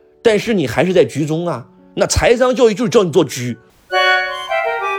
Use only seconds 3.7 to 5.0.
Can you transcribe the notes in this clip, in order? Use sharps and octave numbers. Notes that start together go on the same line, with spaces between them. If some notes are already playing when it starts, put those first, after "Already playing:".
F#4 C#5 D5 F#6
C6
E5 F5 G5
A#4 G5
G4 G#5 D6